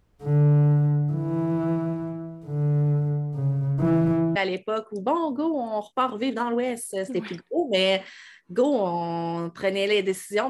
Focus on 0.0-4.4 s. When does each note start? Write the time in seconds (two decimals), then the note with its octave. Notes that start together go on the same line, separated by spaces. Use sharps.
0.23 D3
1.12 E3
2.46 D3
3.35 C#3
3.80 E3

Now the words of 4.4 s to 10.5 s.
à l'époque où, bon, go, on repart vivre dans l'Ouest, c'était plus gros, mais go, on prenait les décisions,